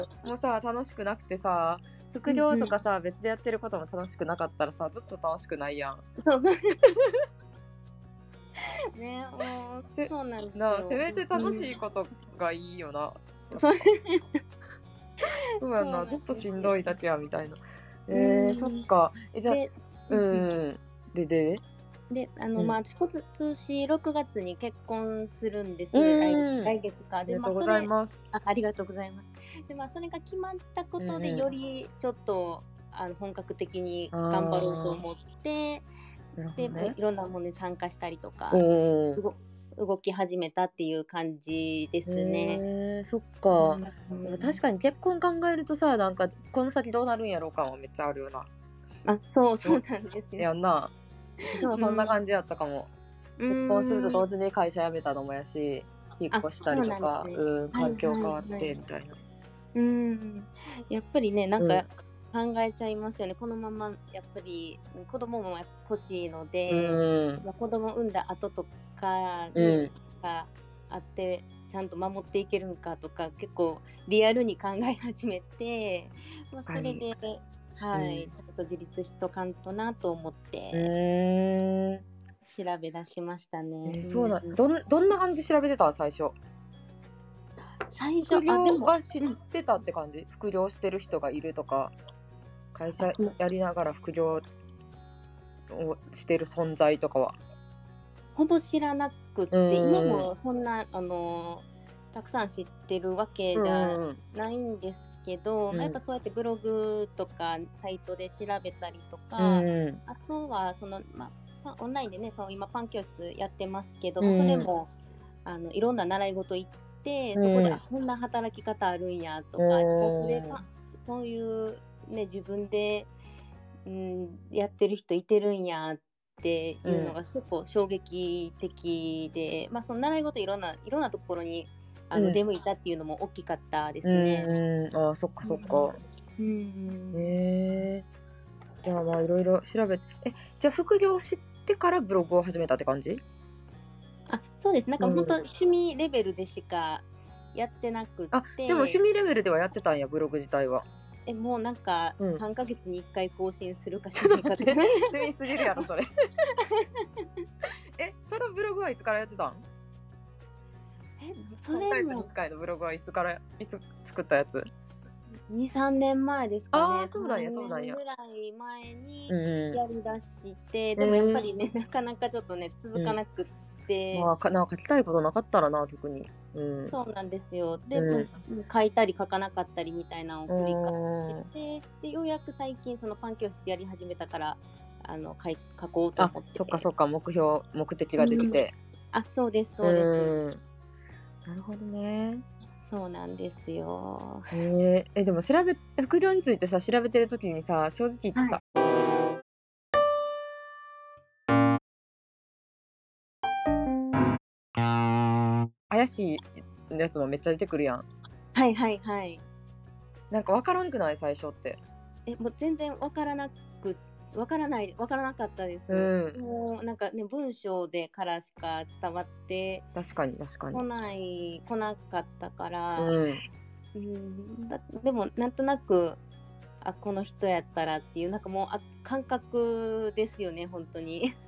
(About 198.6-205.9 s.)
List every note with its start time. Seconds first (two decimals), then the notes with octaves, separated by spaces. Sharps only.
198.76 B2 D#3 E3 C4 G4
199.94 D5
201.49 A#2 C#4 D5
203.43 G5
203.66 A1 D4 D#5
203.86 C4
204.13 D2 G#2 B2
204.77 A#2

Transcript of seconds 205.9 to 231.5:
怪しいやつもめっちゃ出てくるやん。はいはいはい。なんか分からんくない最初って。えもう全然わからなくわからないわからなかったです、うん。もうなんかね文章でからしか伝わって確かに確かに。こない来なかったから、うん。うん。だでもなんとなくあこの人やったらっていうなんかもうあ感覚ですよね本当に。